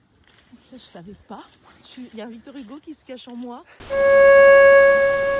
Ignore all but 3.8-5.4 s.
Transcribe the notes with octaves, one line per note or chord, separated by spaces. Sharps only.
C#5